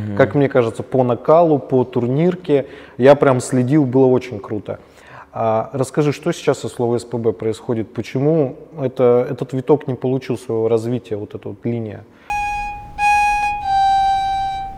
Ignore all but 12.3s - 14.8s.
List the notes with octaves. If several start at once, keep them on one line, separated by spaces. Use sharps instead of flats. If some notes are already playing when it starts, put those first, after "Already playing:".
Already playing: G#5
G#5
G5